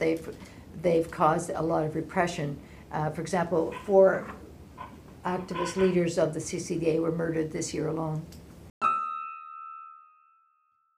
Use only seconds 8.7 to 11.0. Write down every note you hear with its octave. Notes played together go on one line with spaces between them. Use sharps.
D#6 E6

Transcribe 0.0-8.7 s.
they've, they've caused a lot of repression. Uh, for example, four activist leaders of the CCDA were murdered this year alone.